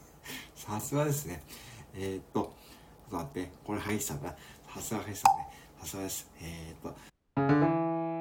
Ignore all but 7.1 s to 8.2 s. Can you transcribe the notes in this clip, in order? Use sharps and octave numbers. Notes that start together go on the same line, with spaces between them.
C#3
D3
E3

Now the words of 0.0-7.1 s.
さすがですね。えー、っと、ちょっと待って、これ、ハイさんだ。さすがハイさんね。さすがです。えー、っと、